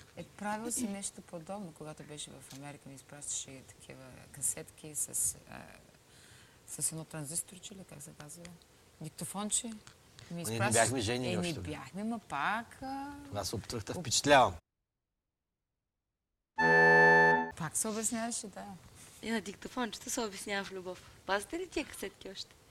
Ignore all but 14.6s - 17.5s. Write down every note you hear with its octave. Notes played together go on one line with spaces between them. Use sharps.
E2 A5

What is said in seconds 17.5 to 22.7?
Пак се обясняваше, да. И на диктофончета се обяснява в любов. Пазите ли тия касетки още?